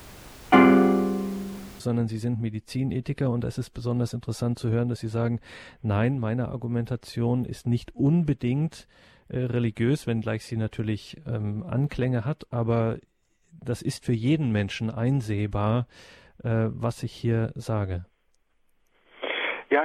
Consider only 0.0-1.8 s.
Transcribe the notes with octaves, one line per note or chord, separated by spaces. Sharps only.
G3 C4 F4 G#4 D5 F#5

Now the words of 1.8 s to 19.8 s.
sondern Sie sind Medizinethiker und es ist besonders interessant zu hören, dass Sie sagen, nein, meine Argumentation ist nicht unbedingt äh, religiös, wenngleich sie natürlich ähm, Anklänge hat, aber das ist für jeden Menschen einsehbar, äh, was ich hier sage. Ja,